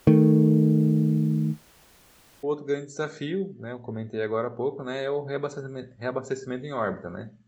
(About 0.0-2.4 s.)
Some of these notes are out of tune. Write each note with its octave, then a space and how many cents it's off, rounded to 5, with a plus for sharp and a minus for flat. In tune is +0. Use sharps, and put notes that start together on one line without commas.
D#3 +0 A3 +0